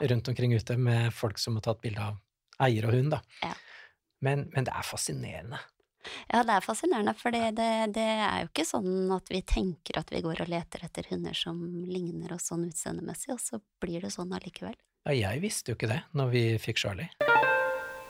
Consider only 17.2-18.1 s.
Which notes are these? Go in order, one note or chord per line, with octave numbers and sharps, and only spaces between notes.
D5
A#4
A5
C5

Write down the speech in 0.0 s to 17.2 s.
rundt omkring ute med folk som har tatt bilde av eier og hund, da. Ja. Men, men det er fascinerende. Ja, det er fascinerende, for det, det, det er jo ikke sånn at vi tenker at vi går og leter etter hunder som ligner oss sånn utseendemessig, og så blir det sånn allikevel. Ja, jeg visste jo ikke det når vi fikk Charlie.